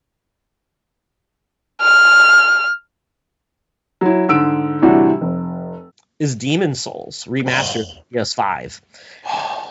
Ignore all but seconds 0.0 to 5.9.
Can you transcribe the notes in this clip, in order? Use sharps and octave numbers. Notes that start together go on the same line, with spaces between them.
F6
F#3 E4
G#2 D3 E6 D7
A2 C3 E3 G3 D4 F#4
F1